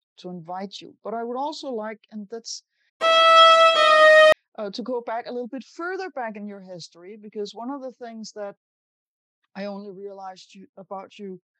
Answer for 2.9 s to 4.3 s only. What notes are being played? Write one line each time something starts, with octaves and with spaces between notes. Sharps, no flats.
E5
D#5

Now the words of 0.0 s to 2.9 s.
to invite you. But I would also like, and that's